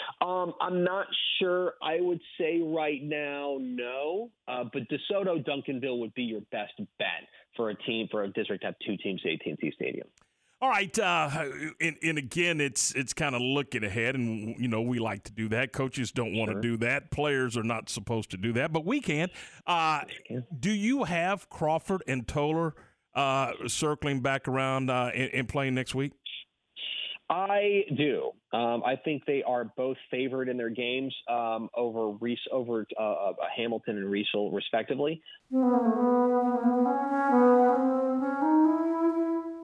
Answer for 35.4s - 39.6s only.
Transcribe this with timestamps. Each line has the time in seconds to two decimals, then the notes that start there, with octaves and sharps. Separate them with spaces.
35.51 C4
35.63 B3
35.74 A#3
35.86 A3
35.96 B3
36.41 B3
36.53 A#3
36.63 B3
36.75 B3
36.86 C#4
37.09 C#4
37.31 B3
37.69 C#4
37.76 C4
38.20 C#4
38.42 D#4
38.65 E4
39.10 E4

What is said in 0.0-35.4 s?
Um, I'm not sure. I would say right now no, uh, but DeSoto Duncanville would be your best bet for a team for a district to have two teams at AT&T Stadium. All right, uh, and, and, again, it's it's kind of looking ahead, and you know we like to do that. Coaches don't want sure. to do that. Players are not supposed to do that, but we can. Uh, do you have Crawford and Tolar uh, circling back around uh, and, and, playing next week? I do. Um, I think they are both favored in their games um, over Reese, over uh, uh, Hamilton and Riesel, respectively.